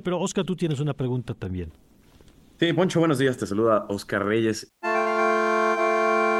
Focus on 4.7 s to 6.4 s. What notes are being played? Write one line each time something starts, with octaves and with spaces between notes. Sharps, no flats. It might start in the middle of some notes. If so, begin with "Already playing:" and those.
A3 F4 A5
G5
F5
G5
A3 F4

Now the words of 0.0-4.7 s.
Pero Oscar, tú tienes una pregunta también. Sí, Poncho, buenos días, te saluda Oscar Reyes.